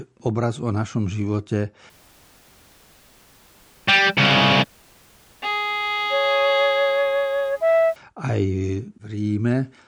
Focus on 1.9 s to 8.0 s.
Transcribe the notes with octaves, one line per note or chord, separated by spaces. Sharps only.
G3
C2 C#3
G#4
C#5
E5